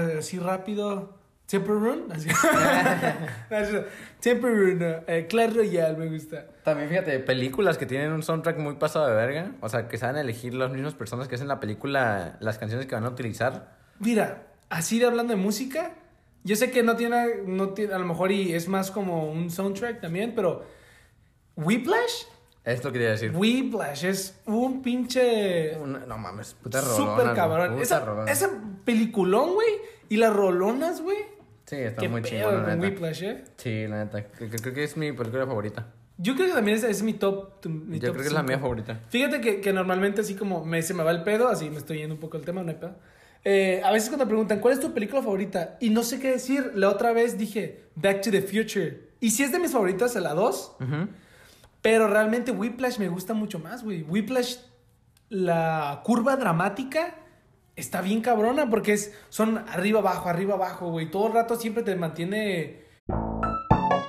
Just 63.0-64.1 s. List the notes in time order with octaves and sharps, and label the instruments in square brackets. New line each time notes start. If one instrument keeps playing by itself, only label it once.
[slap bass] A1 E2
[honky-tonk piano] E6
[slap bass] C#3 F#3 B3 [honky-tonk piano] A5
[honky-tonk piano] C#5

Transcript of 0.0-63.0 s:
así rápido. Temple Run. Así. Temple Run. eh, Clash Royale me gusta. También fíjate, películas que tienen un soundtrack muy pasado de verga. O sea, que saben elegir las mismas personas que hacen la película las canciones que van a utilizar. Mira, así de hablando de música, yo sé que no tiene, no tiene, a lo mejor y es más como un soundtrack también, pero Whiplash, Esto quería decir. Whiplash es un pinche Una- no mames, puta rolona. super güey, cabrón. puta Esa, rolona. ese peliculón, güey, y las rolonas, güey. Sí, está Qué muy pedo chingón, la con neta. Whiplash, eh. Sí, la neta. Creo, creo que es mi película favorita. Yo creo que también es, es mi top. tu- mi Yo top creo que es la cinco. mía favorita. Fíjate que, que normalmente así como me, se me va el pedo, así me estoy yendo un poco el tema, no hay pedo. Eh, a veces cuando me preguntan, ¿cuál es tu película favorita? Y no sé qué decir, la otra vez dije, Back to the Future. Y si es de mis favoritas, la 2, Ujú. pero realmente Whiplash me gusta mucho más, güey. Whiplash, la curva dramática está bien cabrona porque es, son arriba, abajo, arriba, abajo, güey. Todo el rato siempre te mantiene